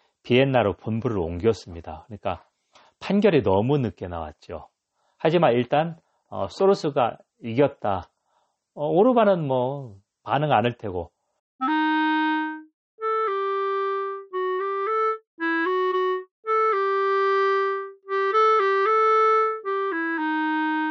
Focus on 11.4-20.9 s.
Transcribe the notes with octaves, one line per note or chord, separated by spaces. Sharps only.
C4
D#4
A4
G4
F#4
G4
A4
E4
F#4
F#4
A4
G4
G4
A4
G4
A4
G4
E4
D#4